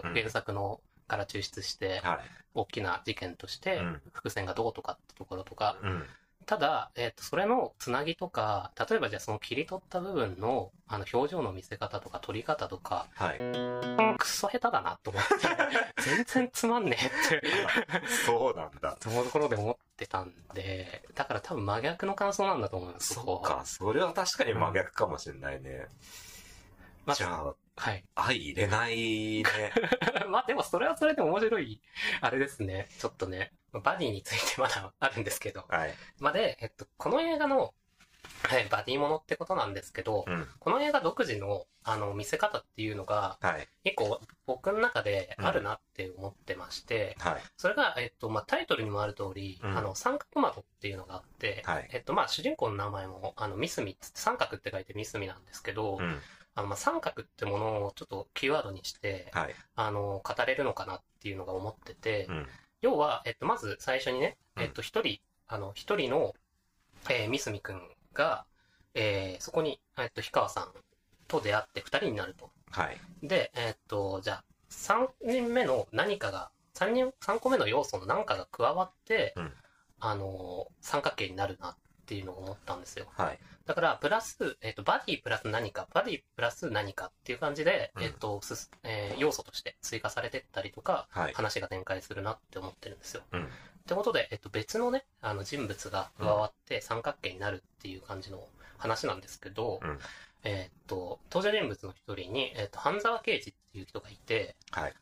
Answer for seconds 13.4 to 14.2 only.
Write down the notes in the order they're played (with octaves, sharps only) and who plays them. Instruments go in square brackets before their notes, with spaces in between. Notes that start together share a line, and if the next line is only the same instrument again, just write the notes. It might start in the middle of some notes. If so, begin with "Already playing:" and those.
Already playing: [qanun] B2 F#4
B3
B3
[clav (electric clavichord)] A3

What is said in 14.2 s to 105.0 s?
くっそ下手だなと思って、全然つまんねえって、そうなんだ。そのところで思ってたんで、だから多分真逆の感想なんだと思います、こそっか。それは確かに真逆かもしれないね。まあじゃあ、はい。愛入れないね。まあでもそれはそれで面白い、あれですね。ちょっとね、バディについてまだあるんですけど。はい。まあで、えっと、この映画の、はい、バディものってことなんですけど、うん。この映画独自の、あの、見せ方っていうのが、はい。結構僕の中であるなって思ってまして、はい。それが、えっと、まあ、タイトルにもある通り、うんあの、三角窓っていうのがあって、はいえっと、まあ、主人公の名前も、あの、ミスミっつって三角って書いてミスミなんですけど、うん。あの、まあ、三角ってものをちょっとキーワードにして、はい。あの、語れるのかなっていうのが思ってて、うん。要は、えっと、まず最初にね、うんえっと、一人、あの、一人の、えー、ミスミくんが、えー、そこに、えっと、氷川さんと出会って二人になると。はい。で、えっと、じゃあ、三人目の何かが、三人、三個目の要素の何かが加わって、うんあの、三角形になるなっていうのを思ったんですよ。はい。だから、プラス、えっ、と、バディプラス何か、バディプラス何かっていう感じで、うんえっ、と、すす、えー要素として追加されてったりとか、はい。話が展開するなって思ってるんですよ。うん。ってことで、えっ、と、別のね、あの、人物が加わって三角形になるっていう感じの話なんですけど、うん。えっ、と、登場人物の一人に、えっ、と、半沢刑事っていう人がいて、はい。